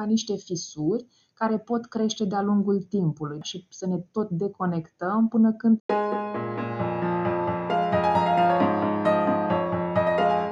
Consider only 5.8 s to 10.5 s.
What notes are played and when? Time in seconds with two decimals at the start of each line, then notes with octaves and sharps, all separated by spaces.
5.89 G#3 G#5
6.12 G#3
6.34 A#2
6.57 A#2
6.80 F2
7.02 F3
7.25 F2
7.47 F2
7.70 G#3 F5
7.92 F2 D#5
8.04 G#5
8.15 F2 A#5
8.26 F5
8.37 F3 F5
8.49 C#5
8.60 G#2
8.82 G#2
9.05 F3 D#5
9.27 G#2
9.50 F2 C#5
9.72 F2
9.95 F2 D#5
10.07 D#5
10.18 G#3 F5
10.29 G#5